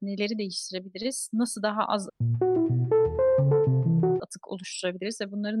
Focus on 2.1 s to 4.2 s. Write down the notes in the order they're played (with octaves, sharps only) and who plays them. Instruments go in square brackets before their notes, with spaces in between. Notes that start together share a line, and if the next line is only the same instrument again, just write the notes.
[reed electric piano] A#2
F#4
E4
B2
A4
D#2
C5
C#3
A4
C3
E3
F#4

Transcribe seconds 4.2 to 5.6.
atık oluşturabiliriz ve bunları